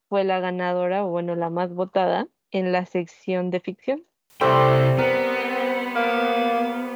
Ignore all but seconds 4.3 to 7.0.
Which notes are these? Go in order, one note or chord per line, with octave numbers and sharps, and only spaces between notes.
C3 G3 A3 E4 C5 F#5 G5
B3 C4 A#4
A#3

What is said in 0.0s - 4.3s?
fue la ganadora, o bueno, la más votada en la sección de ficción.